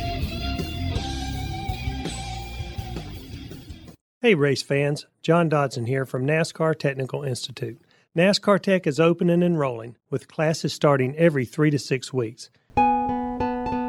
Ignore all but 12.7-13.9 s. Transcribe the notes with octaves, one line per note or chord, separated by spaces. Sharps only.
B3 G#5
B3
B3 A5
A5
B3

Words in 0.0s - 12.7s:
Hey, race fans. John Dodson here from NASCAR Technical Institute. NASCAR Tech is open and enrolling, with classes starting every three to six weeks.